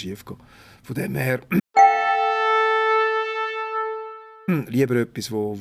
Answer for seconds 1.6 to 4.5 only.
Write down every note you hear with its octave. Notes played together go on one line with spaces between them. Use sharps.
A4 F5 G5